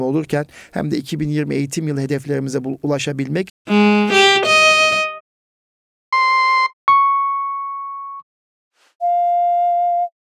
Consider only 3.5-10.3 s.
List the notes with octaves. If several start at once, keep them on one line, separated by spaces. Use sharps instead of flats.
G#3
G4
D#5
C6
C#6
F5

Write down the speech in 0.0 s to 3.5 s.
olurken hem de 2020 eğitim yılı hedeflerimize ulaşabilmek